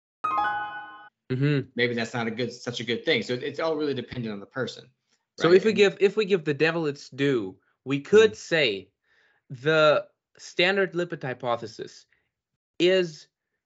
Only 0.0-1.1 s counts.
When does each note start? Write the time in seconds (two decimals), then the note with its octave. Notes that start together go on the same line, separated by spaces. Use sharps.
0.24 D#6
0.31 C6
0.38 G#5
0.44 F#6